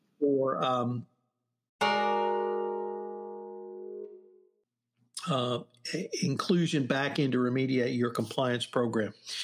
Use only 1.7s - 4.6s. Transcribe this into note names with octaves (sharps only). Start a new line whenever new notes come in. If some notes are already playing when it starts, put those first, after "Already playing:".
G#3 F#4 A#4 D5